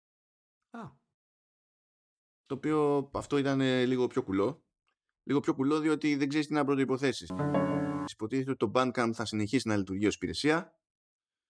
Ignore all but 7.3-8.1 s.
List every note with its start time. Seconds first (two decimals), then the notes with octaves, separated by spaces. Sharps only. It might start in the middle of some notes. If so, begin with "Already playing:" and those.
Already playing: F#2
7.39 D3
7.54 F#2 C#5
7.71 D3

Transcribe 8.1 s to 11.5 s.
Υποτίθεται ότι το Bandcamp θα συνεχίσει να λειτουργεί ως υπηρεσία